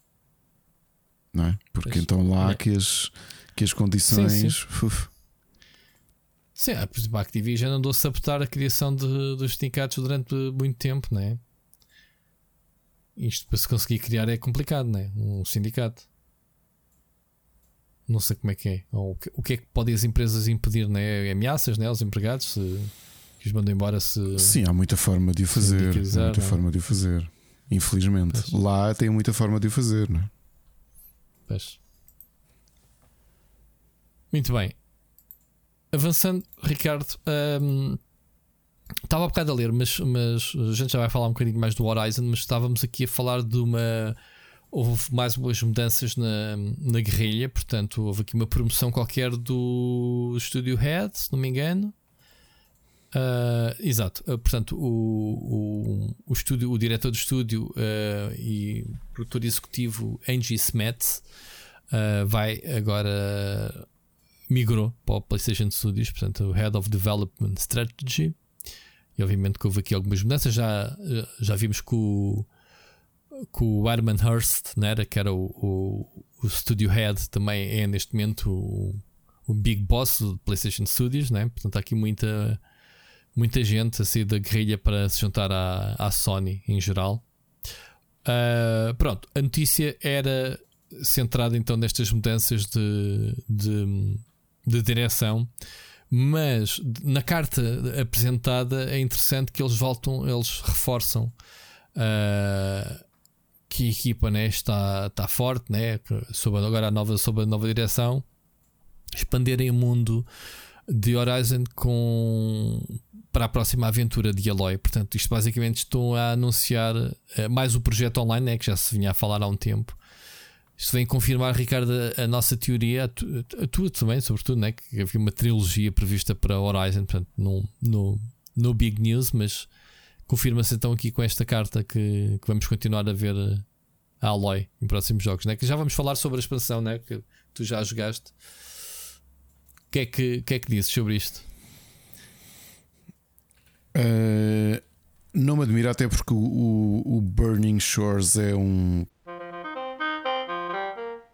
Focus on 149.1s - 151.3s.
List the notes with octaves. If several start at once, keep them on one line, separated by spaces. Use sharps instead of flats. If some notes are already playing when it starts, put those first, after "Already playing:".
F3
F3
F3
D#4
C4
D#4
C4
F3
F3
G3
A#3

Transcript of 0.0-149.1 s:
Não é? Porque pois, então lá é. que, as, que as condições. Sim, sim. sim a, a Activision andou a sabotar a criação de, dos sindicatos durante muito tempo, não é? Isto para se conseguir criar é complicado, não é? Um sindicato. Não sei como é que é. Ou o que é que podem as empresas impedir, né? Ameaças, né? Aos empregados se, que os mandam embora se. Sim, há muita forma de o fazer. Há muita? É? forma de o fazer. Infelizmente. Pois. Lá tem muita forma de o fazer, não é? Pois. Muito bem. Avançando, Ricardo. Um, estava há bocado a ler, mas, mas a gente já vai falar um bocadinho mais do Horizon, mas estávamos aqui a falar de uma houve mais boas mudanças na, na guerrilha, portanto, houve aqui uma promoção qualquer do Studio Head, se não me engano. Uh, exato, uh, portanto, o, o, o, estúdio, o diretor do estúdio uh, e produtor executivo Angie Smets vai agora migrou para o PlayStation Studios, portanto, o Head of Development Strategy. E obviamente que houve aqui algumas mudanças. Já, já vimos que o, que o Arman Hurst, né, que era o, o, o Studio Head, também é neste momento o, o Big Boss do PlayStation Studios. Né? Portanto, há aqui muita muita gente a sair da guerrilha para se juntar à, à Sony em geral. Uh, pronto, a notícia era centrada então nestas mudanças de, de, de, direção, mas na carta apresentada é interessante que eles voltam, eles reforçam uh, que a equipa né, está, está forte, né, sob agora a nova, sob a nova direção, expandirem o mundo de Horizon com para a próxima aventura de Aloy. Portanto, isto basicamente estou a anunciar uh, mais o projeto online, né, que já se vinha a falar há um tempo. Isto vem confirmar, Ricardo, a, nossa teoria, a, a tua também, sobretudo, né, que havia uma trilogia prevista para Horizon, portanto, no, no, no Big News, mas confirma-se então aqui com esta carta que, que, vamos continuar a ver a Aloy em próximos jogos, né? que já vamos falar sobre a expansão né? que tu já jogaste. O que é que, que, é que dizes sobre isto? Uh, não me admira, até porque o, o, Burning Shores é um.